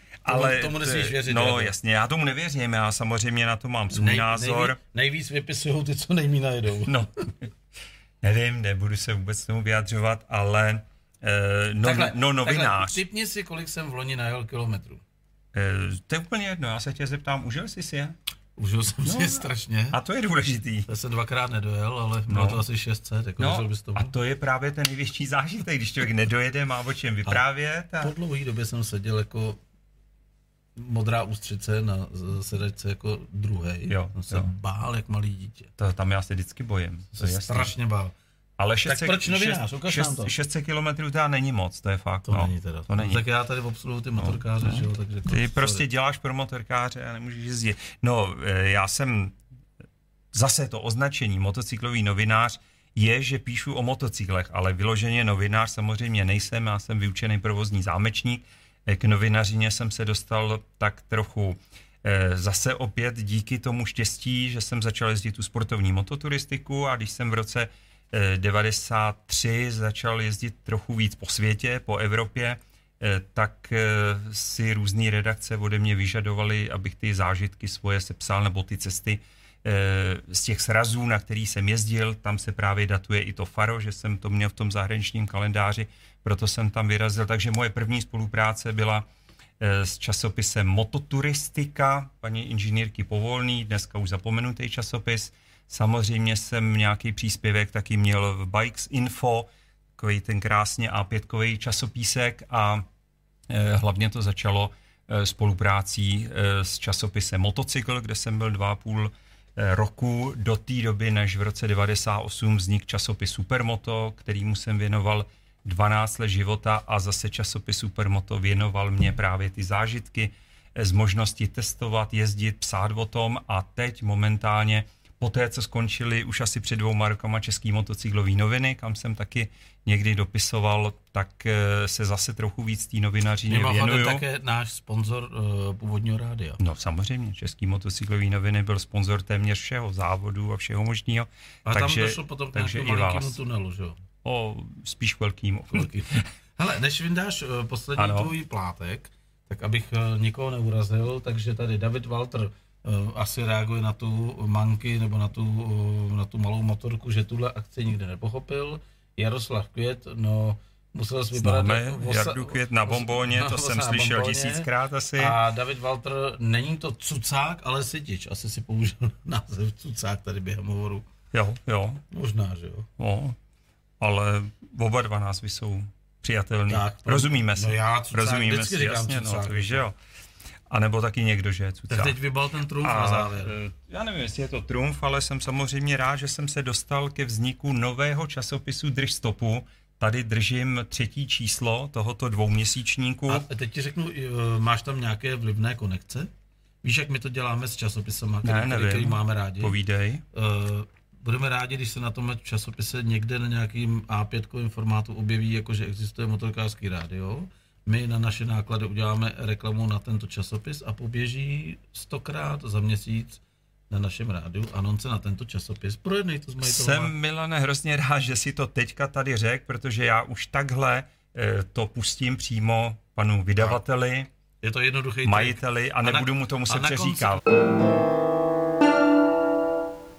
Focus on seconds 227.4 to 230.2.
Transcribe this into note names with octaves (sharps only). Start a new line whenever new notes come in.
F2 A2 G3 A#4
D#3 E3 C4
D4 A5 F6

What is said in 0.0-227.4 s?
Ale tomu nesmíš věřit, No Jardo. jasně, já tomu nevěřím, já samozřejmě na to mám svůj názor. Nejvíc, nejvíc vypisují ty, co nejmí najedou. No, nevím, nebudu se vůbec tomu vyjadřovat, ale eh, no, no novinář. Takhle, typni si, kolik jsem v loni najel kilometrů. Eh, to je úplně jedno, já se tě zeptám, užil jsi si je? Užil jsem No, si je strašně. A to je důležitý. Já jsem dvakrát nedojel, ale bylo No. to asi 600, jako no, bys tomu. a to je právě ten největší zážitek, když člověk nedojede, má o čem vyprávět. A... Po dlouhé době jsem seděl jako modrá ústřice na sedačce jako druhej. Jo, jsem se jo. bál jak malý dítě. To, tam já se vždycky bojím. To Se strašně bál. Ale 600, proč novinář? Ukaž nám to. 600 kilometrů teda není moc, to je fakt. To no, není teda. To není. Tak já tady obsluhuju ty motorkáře, no. že jo, takže... jako, Ty sorry. prostě děláš pro motorkáře a nemůžeš jezdit. No, eh, já jsem zase to označení motocyklový novinář je, že píšu o motocyklech, ale vyloženě novinář samozřejmě nejsem, já jsem vyučený provozní zámečník. Eh, K novinařině jsem se dostal tak trochu eh, zase opět díky tomu štěstí, že jsem začal jezdit tu sportovní mototuristiku a když jsem v roce eh, 93 začal jezdit trochu víc po světě, po Evropě, eh, tak eh, si různé redakce ode mě vyžadovaly, abych ty zážitky svoje sepsal, nebo ty cesty eh, z těch srazů, na který jsem jezdil, tam se právě datuje i to faro, že jsem to měl v tom zahraničním kalendáři, proto jsem tam vyrazil. Takže moje první spolupráce byla eh, s časopisem Mototuristika, paní inženýrky Povolný, dneska už zapomenutý časopis. Samozřejmě jsem nějaký příspěvek taky měl v Bikes Info, takový ten krásně A5 časopísek a eh, hlavně to začalo eh, spoluprácí eh, s časopisem Motocykl, kde jsem byl dva a půl eh, roku do té doby, než v roce 98 vznik časopis Supermoto, kterýmu jsem věnoval 12 let života a zase časopis Supermoto věnoval mě právě ty zážitky eh, z možnosti testovat, jezdit, psát o tom a teď momentálně poté, co skončili už asi před dvouma rokama český motocyklový noviny, kam jsem taky někdy dopisoval, tak eh, se zase trochu víc té novinařině věnuju. také náš sponzor uh, původního rádia. No samozřejmě, český motocyklový noviny byl sponzor téměř všeho, závodu a všeho možného. A takže, tam došlo potom takže k nějakému tunelu, že jo? O, spíš velkýmu. Velký. Hele, než vyndáš uh, poslední ano. tvůj plátek, tak abych uh, nikoho neurazil, takže tady David Walter Eh, asi reaguje na tu manky nebo na tu, eh, na tu malou motorku, že tuhle akci nikdy nepochopil. Jaroslav Květ, no musel jsi vypadat... Známe Jardu Květ na bombóně, to jsem slyšel bomboně. tisíckrát asi. A David Walter, není to cucák, ale sytič. Asi si použil název cucák tady během hovoru. Jo, jo. Možná, že jo. No, ale oba dva názvy jsou přijatelný. Tak, Rozumíme si. No já cucák Rozumíme si, jasně, cucák, no, to víš, že jo. A nebo taky někdo, že je Tak teď vybal ten trumf a, na závěr. E, já nevím, jestli je to trumf, ale jsem samozřejmě rád, že jsem se dostal ke vzniku nového časopisu Drž stopu. Tady držím třetí číslo tohoto dvouměsíčníku. A teď ti řeknu, e, máš tam nějaké vlivné konekce? Víš, jak my to děláme s časopisem, který, ne, nevím. který máme rádi? Povídej. Uh, budeme rádi, když se na tom časopise někde na nějakým A5 formátu objeví, jakože existuje motorkářský rádio my na naše náklady uděláme reklamu na tento časopis a poběží stokrát za měsíc na našem rádiu anonce na tento časopis. Projednej to s majitelama. Jsem, Milane, hrozně rád, že si to teďka tady řek, protože já už takhle e, to pustím přímo panu vydavateli, je to jednoduchý majiteli a nebudu mu to muset přeříkávat.